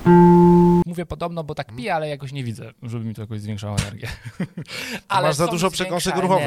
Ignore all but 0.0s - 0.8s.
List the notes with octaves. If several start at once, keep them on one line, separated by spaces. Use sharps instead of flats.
F3